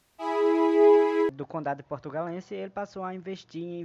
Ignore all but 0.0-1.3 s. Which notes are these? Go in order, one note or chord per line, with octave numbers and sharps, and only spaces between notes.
E4 G#4 B5